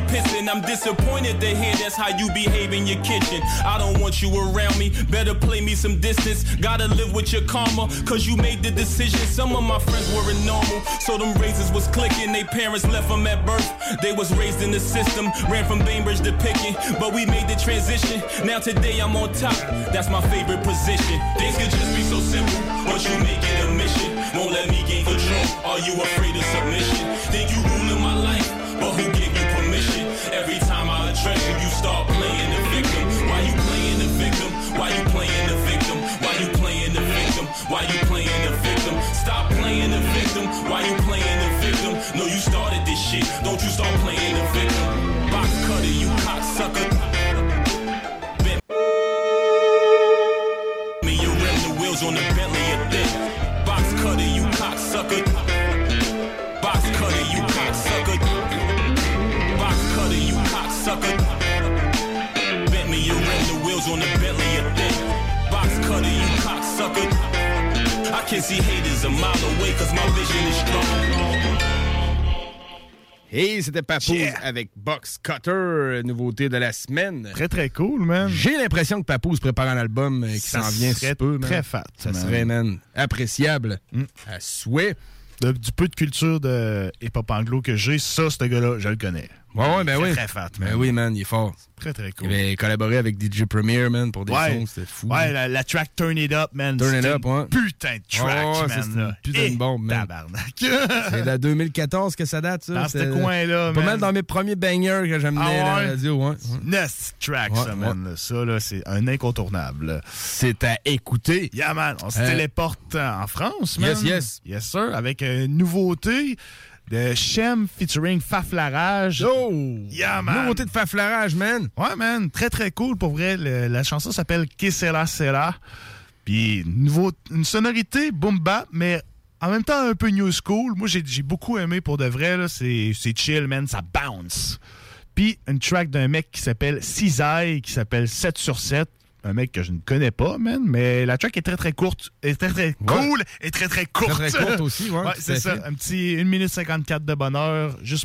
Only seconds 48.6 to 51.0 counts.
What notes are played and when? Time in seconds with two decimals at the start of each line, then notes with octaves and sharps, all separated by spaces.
48.72 A4 D#5